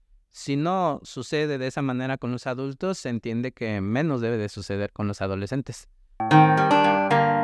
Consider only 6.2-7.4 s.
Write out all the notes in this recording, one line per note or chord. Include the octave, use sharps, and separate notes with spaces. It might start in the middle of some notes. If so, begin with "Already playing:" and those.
Already playing: A2
D#3 C4
G3
D4
G2
D3 A#3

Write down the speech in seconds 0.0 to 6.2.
Si no sucede de esa manera con los adultos, se entiende que menos debe de suceder con los adolescentes.